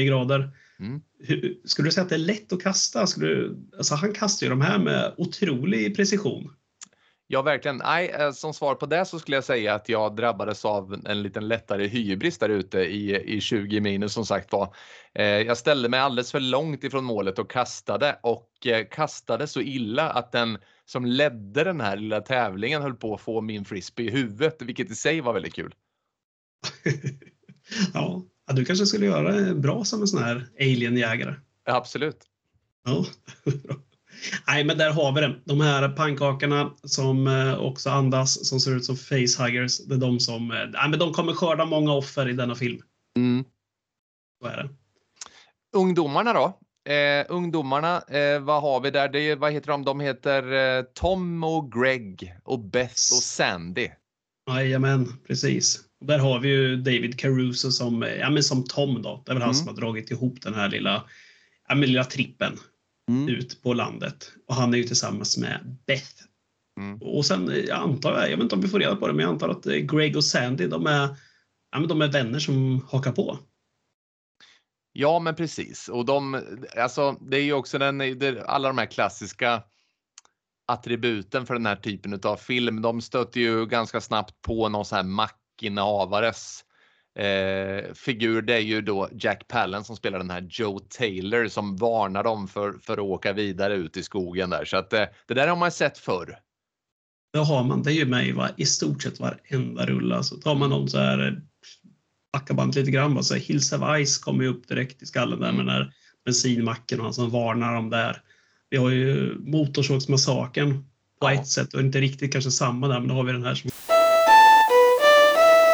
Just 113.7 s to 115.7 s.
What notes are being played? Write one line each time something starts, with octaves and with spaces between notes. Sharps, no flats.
E5
A5
B4
D5
E5